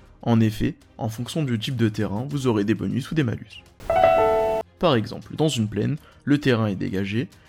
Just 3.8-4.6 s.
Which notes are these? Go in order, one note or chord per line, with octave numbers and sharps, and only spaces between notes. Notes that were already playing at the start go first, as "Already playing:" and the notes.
E5
F#5
E5
A4